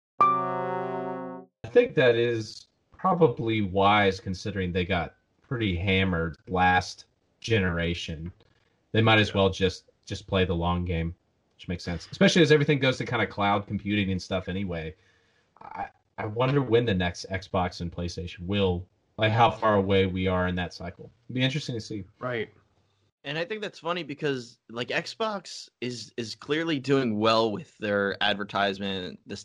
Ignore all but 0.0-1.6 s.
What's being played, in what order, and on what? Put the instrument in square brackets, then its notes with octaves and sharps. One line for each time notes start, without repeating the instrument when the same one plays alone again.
[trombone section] C3 F#3 [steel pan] D6